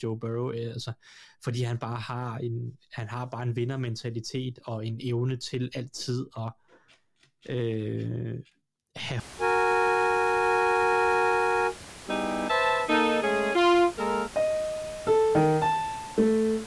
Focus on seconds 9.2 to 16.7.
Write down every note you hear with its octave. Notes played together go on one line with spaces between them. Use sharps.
F#4 A#4 G#5
G3 B3 D#4 E4 G4 G#4
B4 C5 E5 A5
A#3 D#4 A4
G#3 A3 C#4 G#4
F4
G#3 A#3 A4 A#4
D#5
A4
D#3
A5
A3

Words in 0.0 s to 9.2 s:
Joe Burrow, øh, altså, fordi han bare har en, han har bare en vindermentalitet og en evne til altid at øh, have